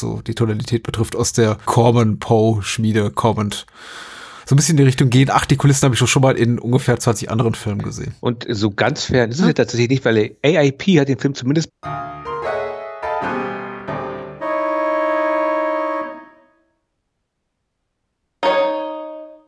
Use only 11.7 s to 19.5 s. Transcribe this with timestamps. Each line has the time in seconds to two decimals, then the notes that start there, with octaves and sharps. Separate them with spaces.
11.83 D2 F5 D#6
12.25 A#4 C6
12.42 G#4 A4 C#5 D#5 E5 F#5
13.02 A4 D#5 F5 G5 A5 B5
13.21 A1 B2 G3 C5 G#5 F#6
13.88 D2 A2 C3 G3 C4 D5
14.41 D#4 E4 C#5 D#5
18.43 D#4 C#5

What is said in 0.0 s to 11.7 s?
so die Tonalität betrifft, aus der Corman Poe Schmiede kommend. So ein bisschen in die Richtung gehen. Ach, die Kulissen habe ich schon mal in ungefähr 20 anderen Filmen gesehen. Und so ganz fern ist es ja tatsächlich nicht, weil AIP hat den Film zumindest